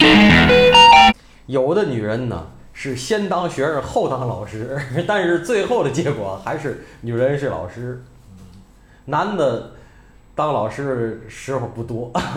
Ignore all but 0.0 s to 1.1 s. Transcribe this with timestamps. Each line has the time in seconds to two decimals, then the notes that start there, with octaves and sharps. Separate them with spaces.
0.01 D#4 A4
0.13 G#3
0.30 E2
0.49 B4
0.74 A#5
0.93 A3 G5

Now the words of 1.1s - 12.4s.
有的女人呢是先当学生后当老师， 但是最后的结果还是女人是老师，男的当老师时候不多，